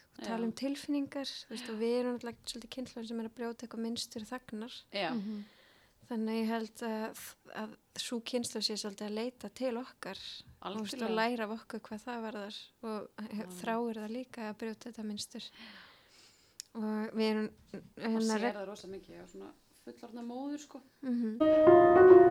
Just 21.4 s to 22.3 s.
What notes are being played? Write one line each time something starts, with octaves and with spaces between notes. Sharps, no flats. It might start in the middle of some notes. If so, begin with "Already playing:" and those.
Already playing: D#4
F4
F#4
F4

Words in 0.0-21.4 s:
og tala Já. um tilfinningar þú veist, og við erum náttúrulega svolítið kynnslóðan sem er að brjóta eitthvað minnstur þagnar. Já, Mhm. þannig að ég held að, að svo kynnslóð sé svolítið að leita til okkar og, læra af okkur hvað það varðar og þráir það líka að brjóta þetta minnstur og við erum Og hérna sér það rosa mikið á svona fullorðna móður sko mm